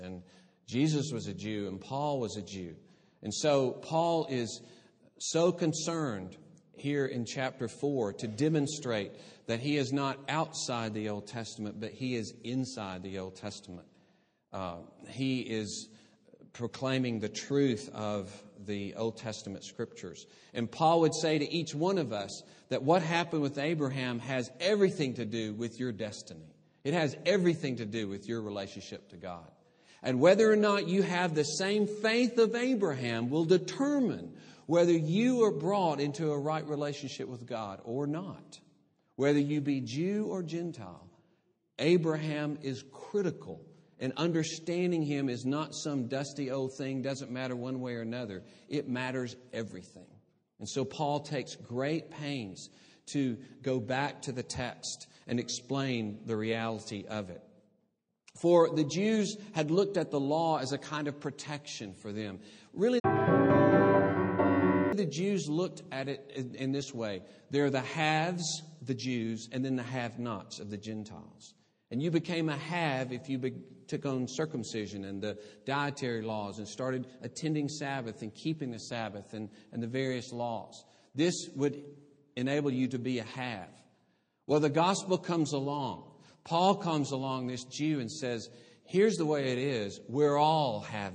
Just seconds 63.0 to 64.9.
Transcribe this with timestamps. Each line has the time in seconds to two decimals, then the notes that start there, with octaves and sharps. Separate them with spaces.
63.04 A2 G4
63.16 E4
63.27 E3 C#4
63.31 G3
63.38 D4
63.50 A2 D4
63.72 E3 G3
63.94 G2
64.16 F#3
64.39 G2 C#4
64.62 F#3